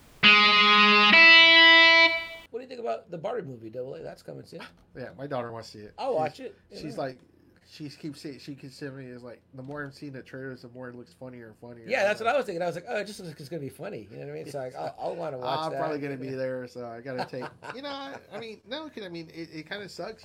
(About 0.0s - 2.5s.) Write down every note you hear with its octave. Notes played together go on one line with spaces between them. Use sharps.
G#3
E4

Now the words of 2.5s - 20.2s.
What do you think about the Barbie movie? Double A, that's coming soon. Yeah, my daughter wants to see it. I'll watch it. She's like, she keeps saying, she saying me is like, the more I'm seeing the trailers, the more it looks funnier and funnier. Yeah, that's what I was thinking. I was like, oh, it just looks like it's gonna be funny. You know what I mean? So like, I'll, I'll want to watch I'm that. probably gonna be there, so I gotta take. You know, I, I mean, no, 'cause I mean, it, it kind of sucks.